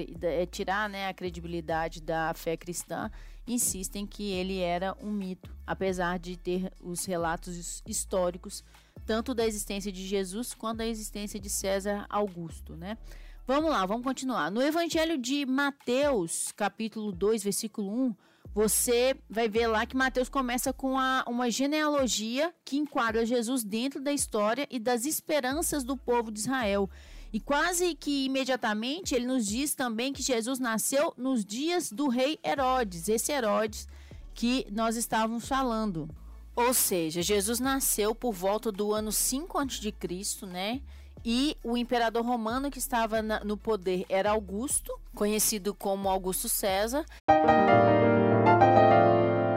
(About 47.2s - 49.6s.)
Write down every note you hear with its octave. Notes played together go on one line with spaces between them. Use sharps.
D#4 D#5 G5
A#3 D#5 G5
G3
A2 D5 F5
D#4
A#3
G3
A2
F4 F5 A5
C4 D#5 G5
A3 D#5 G5
F3 D5 F5
F4
C4
A3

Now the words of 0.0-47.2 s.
é, tirar né, a credibilidade da fé cristã, insistem que ele era um mito, apesar de ter os relatos históricos tanto da existência de Jesus quanto da existência de César Augusto, né? Vamos lá, vamos continuar. No Evangelho de Mateus, capítulo 2, versículo 1, você vai ver lá que Mateus começa com a, uma genealogia que enquadra Jesus dentro da história e das esperanças do povo de Israel. E quase que imediatamente ele nos diz também que Jesus nasceu nos dias do rei Herodes, esse Herodes que nós estávamos falando. Ou seja, Jesus nasceu por volta do ano 5 a.C., né? E o imperador romano que estava na, no poder era Augusto, conhecido como Augusto César,